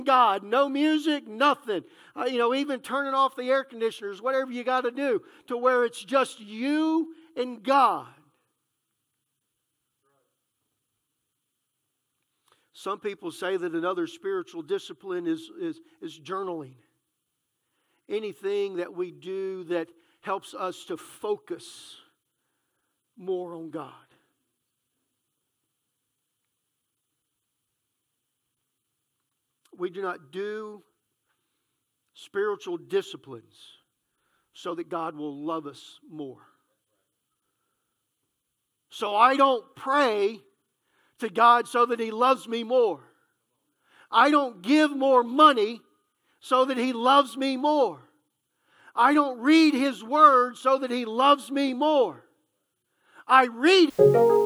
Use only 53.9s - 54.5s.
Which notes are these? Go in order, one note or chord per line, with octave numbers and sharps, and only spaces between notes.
C#2 C#3 F#3 G#4
A#3 A#4
G#4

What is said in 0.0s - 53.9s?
God, no music, nothing. Uh, you know, even turning off the air conditioners, whatever you got to do, to where it's just you and God. Some people say that another spiritual discipline is, is, is journaling. Anything that we do that helps us to focus more on God. We do not do spiritual disciplines so that God will love us more. So I don't pray to God so that He loves me more. I don't give more money so that He loves me more. I don't read His Word so that He loves me more. I read